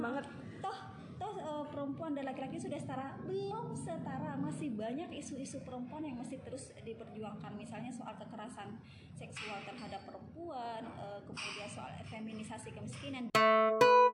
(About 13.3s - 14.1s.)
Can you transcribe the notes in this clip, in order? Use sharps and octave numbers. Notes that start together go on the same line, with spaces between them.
A3
B4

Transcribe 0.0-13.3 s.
banget. toh toh eh, perempuan dan laki-laki sudah setara belum setara. Masih banyak isu-isu perempuan yang masih terus diperjuangkan. Misalnya soal kekerasan seksual terhadap perempuan eh, kemudian soal feminisasi kemiskinan